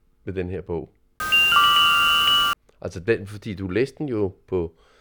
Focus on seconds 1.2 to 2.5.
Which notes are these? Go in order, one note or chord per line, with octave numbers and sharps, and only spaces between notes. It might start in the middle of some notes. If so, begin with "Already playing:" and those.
Already playing: D#6 G6
F7
D6 F6 F#7
F#7
F#7
F#7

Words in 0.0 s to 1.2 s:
ved den her bog?